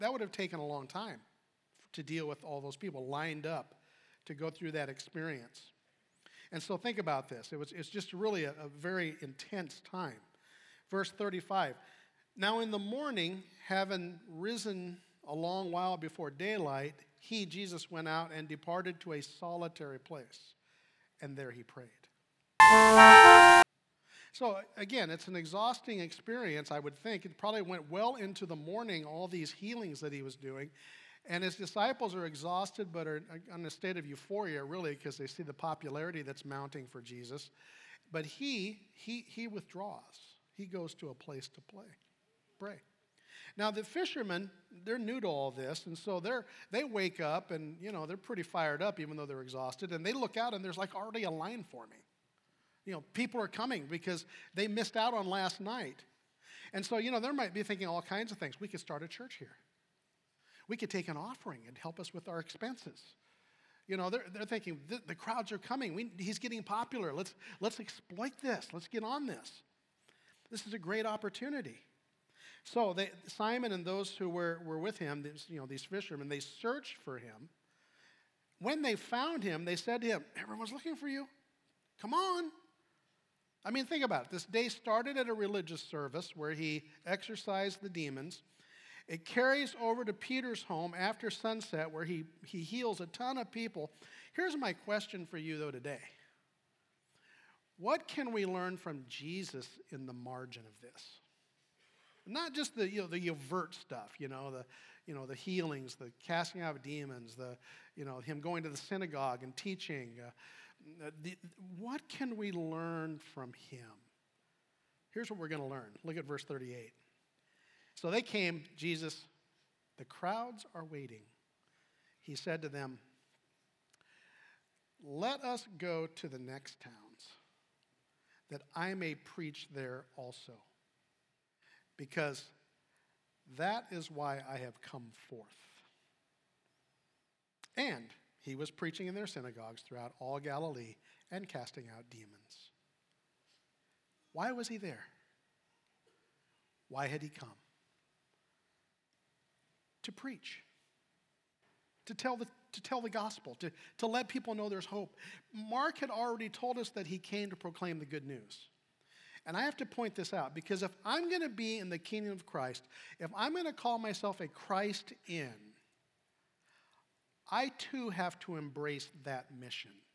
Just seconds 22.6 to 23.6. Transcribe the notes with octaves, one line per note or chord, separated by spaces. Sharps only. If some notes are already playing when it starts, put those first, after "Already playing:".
Already playing: A5 C6
A3
A4 G5 A#5
F4